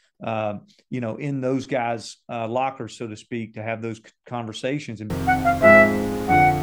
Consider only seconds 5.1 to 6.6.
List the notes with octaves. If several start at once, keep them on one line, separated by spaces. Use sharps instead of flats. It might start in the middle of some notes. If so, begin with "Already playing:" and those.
Already playing: F2 C3 D#3
F#5
F5
G#2 F3 G#3 C4 E5
F2 D3 F3 F#5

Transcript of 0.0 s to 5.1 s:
uh, you know, in those guys' uh, lockers, so to speak, to have those conversations and